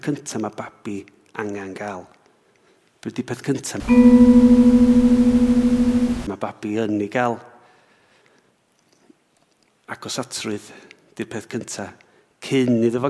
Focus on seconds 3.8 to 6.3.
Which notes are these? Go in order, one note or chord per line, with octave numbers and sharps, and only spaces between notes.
A#3 B3 B4